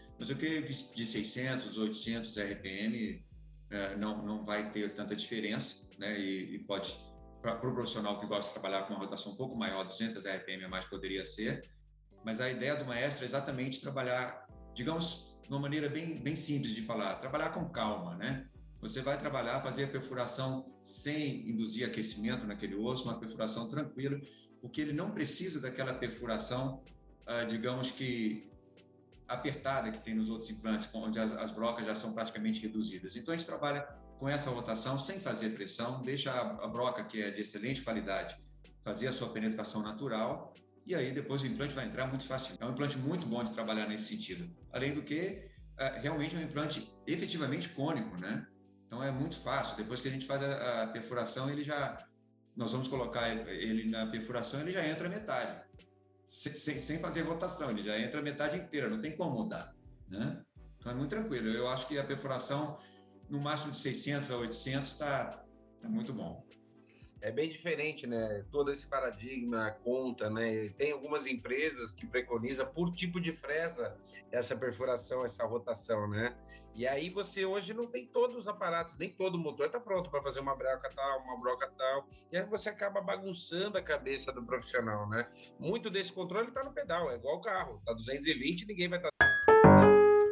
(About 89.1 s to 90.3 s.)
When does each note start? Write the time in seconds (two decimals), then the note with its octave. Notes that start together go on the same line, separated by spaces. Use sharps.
89.21 G#6
89.48 A4
89.64 G1
89.82 G#4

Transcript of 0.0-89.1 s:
Mas eu creio que de 600, 800 RPM é, não, não vai ter tanta diferença, né? E, e pode, para o pro profissional que gosta de trabalhar com uma rotação um pouco maior, 200 RPM a mais poderia ser, mas a ideia do maestro é exatamente trabalhar, digamos, de uma maneira bem, bem simples de falar, trabalhar com calma, né? Você vai trabalhar, fazer a perfuração sem induzir aquecimento naquele osso, uma perfuração tranquila, porque ele não precisa daquela perfuração, ah, digamos que apertada que tem nos outros implantes, onde as, as brocas já são praticamente reduzidas. Então, a gente trabalha com essa rotação sem fazer pressão, deixa a, a broca, que é de excelente qualidade, fazer a sua penetração natural e aí depois o implante vai entrar muito fácil. É um implante muito bom de trabalhar nesse sentido. Além do que, é, realmente é um implante efetivamente cônico, né? Então é muito fácil. Depois que a gente faz a, perfuração, ele já, nós vamos colocar ele na perfuração, ele já entra metade sem, sem fazer rotação, ele já entra metade inteira, não tem como mudar, né? Então é muito tranquilo. Eu acho que a perfuração no máximo de 600 a 800 está tá muito bom é bem diferente, né? Todo esse paradigma conta, né? Tem algumas empresas que preconizam por tipo de fresa essa perfuração, essa rotação, né? E aí você hoje não tem todos os aparatos, nem todo motor está pronto para fazer uma broca tal, uma broca tal, e aí você acaba bagunçando a cabeça do profissional, né? Muito desse controle está no pedal, é igual o carro, tá 220, ninguém vai estar